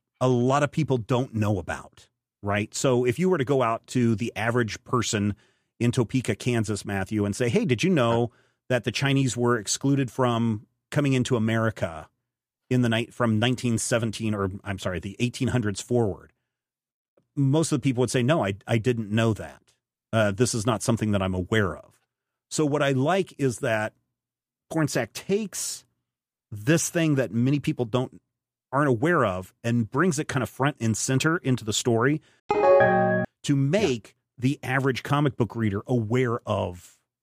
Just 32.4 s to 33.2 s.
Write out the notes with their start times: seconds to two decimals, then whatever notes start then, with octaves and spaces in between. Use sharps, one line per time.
32.51 D#4 G#4
32.63 F#4 G#4 C#5
32.80 A#2 F#3 D#5 G5 G#6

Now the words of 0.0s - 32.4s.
a lot of people don't know about, right? So if you were to go out to the average person in Topeka, Kansas, Matthew, and say, "Hey, did you know that the Chinese were excluded from coming into America in the night from 1917 or I'm sorry, the 1800s forward?" most of the people would say, no, I, I didn't know that. Uh, this is not something that I'm aware of. So what I like is that Pornsak takes this thing that many people don't aren't aware of and brings it kind of front and center into the story